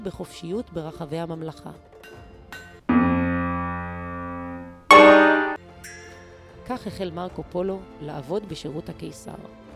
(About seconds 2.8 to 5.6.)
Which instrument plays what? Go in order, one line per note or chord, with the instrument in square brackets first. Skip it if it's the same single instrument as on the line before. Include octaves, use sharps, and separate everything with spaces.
[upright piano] F2
[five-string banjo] G3 D4 [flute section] D#4 [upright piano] G#4 D5 A5 [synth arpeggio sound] C#6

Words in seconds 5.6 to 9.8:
כך החל מרקו פולו לעבוד בשירות הקיסר.